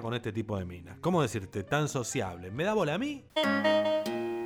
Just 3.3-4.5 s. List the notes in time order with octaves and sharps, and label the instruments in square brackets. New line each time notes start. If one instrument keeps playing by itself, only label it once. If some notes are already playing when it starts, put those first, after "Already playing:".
[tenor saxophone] D#4
[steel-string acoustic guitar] G#2 [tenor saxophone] C#4
[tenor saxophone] D#4
D#4
[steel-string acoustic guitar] A#2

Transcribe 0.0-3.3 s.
con este tipo de minas. ¿Cómo decirte tan sociable? ¿Me da bola a mí